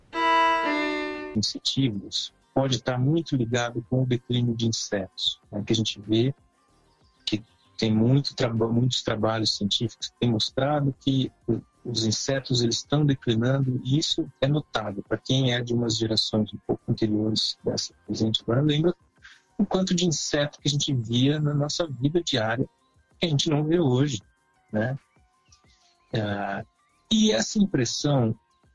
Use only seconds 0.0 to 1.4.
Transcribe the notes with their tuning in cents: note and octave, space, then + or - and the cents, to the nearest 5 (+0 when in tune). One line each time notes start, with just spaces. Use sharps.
E4 +0 A#4 +0
D4 +30 F#4 +15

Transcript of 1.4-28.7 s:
insetívoros, pode estar muito ligado com o declínio de insetos, né, que a gente vê que tem muito traba muitos trabalhos científicos que têm mostrado que os insetos eles estão declinando e isso é notável para quem é de umas gerações um pouco anteriores dessa presente agora lembra o quanto de inseto que a gente via na nossa vida diária que a gente não vê hoje, né? Ah, e essa impressão